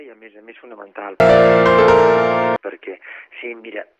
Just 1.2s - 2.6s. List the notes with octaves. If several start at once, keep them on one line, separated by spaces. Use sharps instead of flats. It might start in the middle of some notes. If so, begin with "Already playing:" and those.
Already playing: A#2 F3 A#3 E5 F5
D5
C5
A4
A#4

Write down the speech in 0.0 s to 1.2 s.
i, a més a més, fonamental,